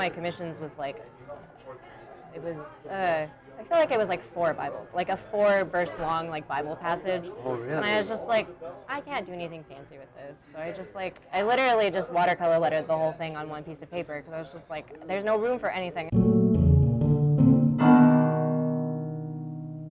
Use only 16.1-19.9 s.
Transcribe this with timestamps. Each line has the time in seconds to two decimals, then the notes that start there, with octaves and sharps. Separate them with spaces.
16.12 A#2 F#3 A3
16.54 E2 C#3
16.82 A#2
17.01 D3
17.38 A#2 D3 A#3 C4
17.78 B2 D#3 B3 D4 E4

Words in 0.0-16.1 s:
my commissions was like, it was, uh, I feel like it was like four Bible, like a four verse long like Bible passage. Oh, really? And I was just like, I can't do anything fancy with this. So I just like, I literally just watercolor lettered the whole thing on one piece of paper because I was just like, there's no room for anything